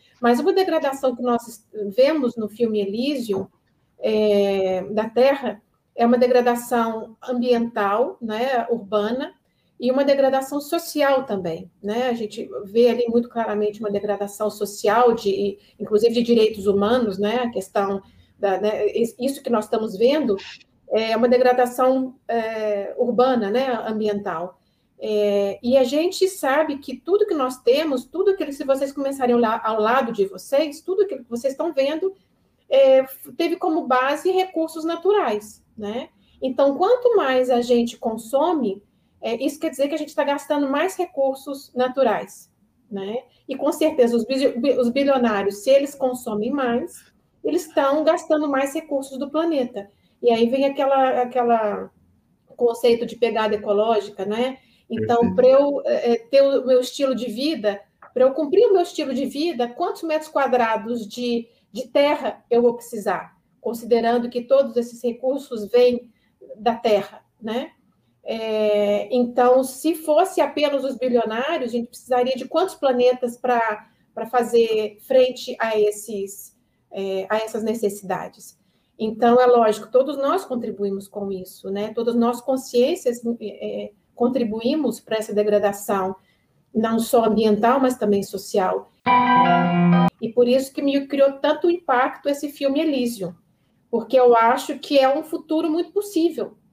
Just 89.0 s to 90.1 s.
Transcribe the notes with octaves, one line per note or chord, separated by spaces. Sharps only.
B3 G5 B5
G5 B5
F3
F5 G#5
F3
B3 D#5 G5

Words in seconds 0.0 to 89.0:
Mas uma degradação que nós vemos no filme Elísio, é, da Terra, é uma degradação ambiental, né, urbana, e uma degradação social também, né? A gente vê ali muito claramente uma degradação social, de, inclusive de direitos humanos, né? A questão da, né, isso que nós estamos vendo é uma degradação é, urbana, né? Ambiental. É, e a gente sabe que tudo que nós temos, tudo que se vocês começarem ao lado de vocês, tudo que vocês estão vendo é, teve como base recursos naturais, né? Então, quanto mais a gente consome, é, isso quer dizer que a gente está gastando mais recursos naturais, né? E com certeza os, os bilionários, se eles consomem mais, eles estão gastando mais recursos do planeta. E aí vem aquela, aquela conceito de pegada ecológica, né? Então, para eu é, é, ter o meu estilo de vida, para eu cumprir o meu estilo de vida, quantos metros quadrados de, de terra eu vou precisar? Considerando que todos esses recursos vêm da terra, né? É, então, se fosse apenas os bilionários, a gente precisaria de quantos planetas para fazer frente a, esses, é, a essas necessidades? Então, é lógico, todos nós contribuímos com isso, né? Todas nós, consciências, é, contribuímos para essa degradação, não só ambiental, mas também social.